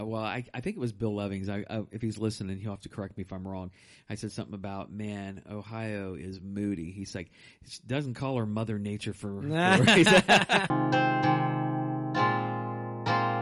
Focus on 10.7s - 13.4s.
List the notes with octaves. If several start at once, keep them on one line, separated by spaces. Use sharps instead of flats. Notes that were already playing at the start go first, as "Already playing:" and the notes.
Already playing: C3 D#3 G#3 F4
C4 C5
C3 D#3 G#3
A#2 G#3 C4 F4
A#2 G#3 A#3 C4 F4 A#4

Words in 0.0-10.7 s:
Well, I I think it was Bill Levings. I, I if he's listening, he'll have to correct me if I'm wrong. I said something about man, Ohio is moody. He's like doesn't call her Mother Nature for, for